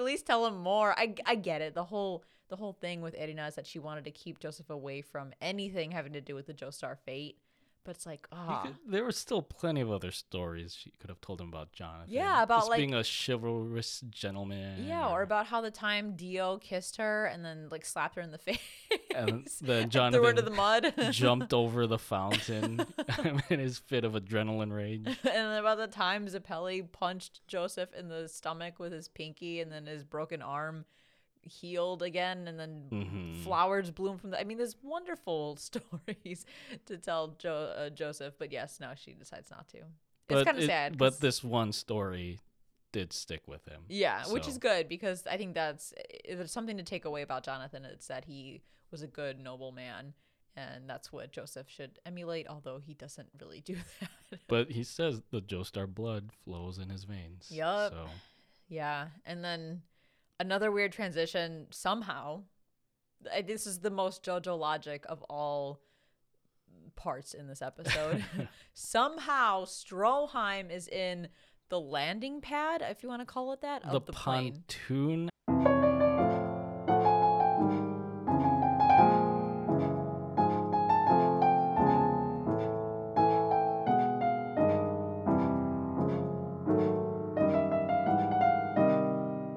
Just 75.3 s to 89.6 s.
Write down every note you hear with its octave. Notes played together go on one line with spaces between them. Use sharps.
F2 C3 E3
C#5
D5
D5
A2 F3 A3 F5
A2 F3 A3 F#5
G#5
G#5
G5
G#2 D#3 G3
F2 C#3 E3 G#5
G#5
G5
G#5
G5
A#2 F3 G#3 G#5
F#2 C#3 E3 G#3
G#2 F3 G#3 G#5
G#5
A5
C3 F3 A3 G#5
G5
E2 C#3 F3 G#3 A5
G#5
A5
A2 E3 A3
A2 E3 A3 G#5
G5
B2 G#3 F#5
F5
G2 D#3 G#3 D#5
F2 C3 E3 G3
F#2 C#3 F3 G#3
G#2 D#3 F#3 A3
F#2 D#3 G3 D#5
E5
E5
F5
G#2 E3 G3 F#5
F#5
F5
C3 D#3 G3 D#5